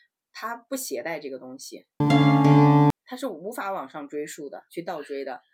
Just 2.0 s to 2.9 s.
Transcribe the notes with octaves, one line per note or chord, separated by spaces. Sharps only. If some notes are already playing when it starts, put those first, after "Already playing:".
Already playing: D3 A3
C#4 F5
D3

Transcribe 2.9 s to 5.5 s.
他是无法往上追溯的，去倒追的。